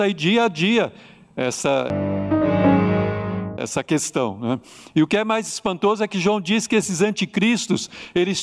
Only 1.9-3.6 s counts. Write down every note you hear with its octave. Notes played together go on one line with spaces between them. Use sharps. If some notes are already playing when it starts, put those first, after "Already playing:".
Already playing: G1 G2 E3 D4
D#4
G#1 F#2 D#3 G#3 D4
C#4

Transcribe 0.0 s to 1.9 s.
aí dia a dia essa,